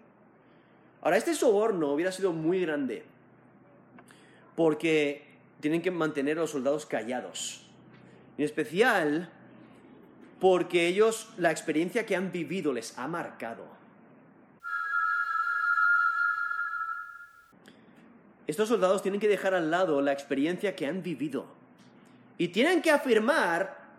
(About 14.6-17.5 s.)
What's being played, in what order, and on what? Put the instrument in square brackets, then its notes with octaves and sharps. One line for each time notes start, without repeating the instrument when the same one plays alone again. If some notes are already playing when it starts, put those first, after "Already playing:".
[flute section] E6 F6 G#6